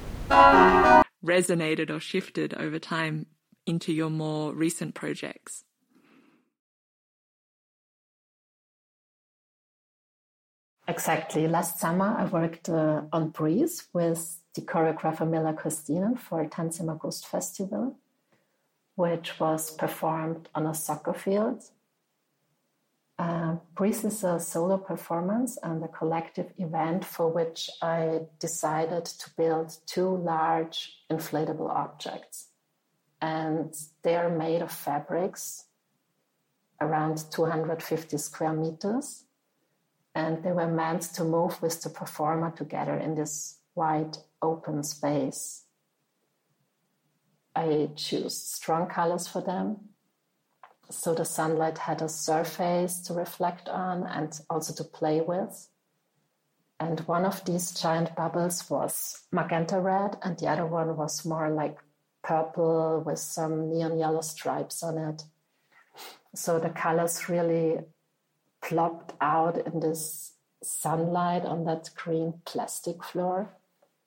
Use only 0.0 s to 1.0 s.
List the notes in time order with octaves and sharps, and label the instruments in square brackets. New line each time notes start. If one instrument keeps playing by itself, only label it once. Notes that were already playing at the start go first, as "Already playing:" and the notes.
[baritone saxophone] C#4 [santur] E5 F#5 B5
[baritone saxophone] F#2 [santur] G4 A#5 D6
[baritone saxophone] F#2
[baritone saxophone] B3 [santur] D#4